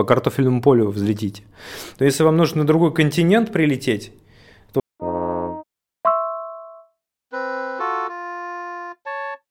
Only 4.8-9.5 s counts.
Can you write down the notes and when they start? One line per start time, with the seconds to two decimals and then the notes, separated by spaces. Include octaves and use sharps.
5.02 F2 D#4
6.05 E5 C6 C#6 E6
7.32 C4 B4
7.79 F4 F#4 A4
8.08 F4
9.06 C#5 A5